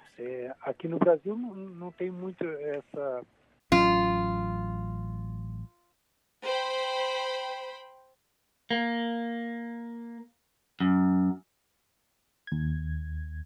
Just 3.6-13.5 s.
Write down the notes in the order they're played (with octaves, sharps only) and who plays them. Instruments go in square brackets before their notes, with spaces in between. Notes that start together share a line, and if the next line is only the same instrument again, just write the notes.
[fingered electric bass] A1 F#3 C#4 [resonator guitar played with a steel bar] F4
[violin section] C5 G5 B5
[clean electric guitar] A#3
F#2
[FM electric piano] D#2 G#6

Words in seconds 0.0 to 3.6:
é, aqui no Brasil não, não tem muito essa,